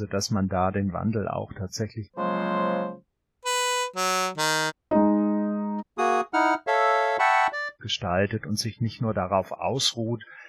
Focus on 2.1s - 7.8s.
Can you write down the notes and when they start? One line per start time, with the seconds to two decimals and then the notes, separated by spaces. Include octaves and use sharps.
2.16 C#3 F3 F#3 G#3 A#3 C5
3.46 B4
3.96 F#3
4.38 D#3
4.91 G#3 D#4
5.98 A#3 F#4 G#4 D#6
6.34 D#4 E4 F#5 F6
6.67 A4 C#5 E5 F5
7.19 E5 F#5 G5 A5 B5 C#6
7.53 D5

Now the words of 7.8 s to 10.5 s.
gestaltet und sich nicht nur darauf ausruht,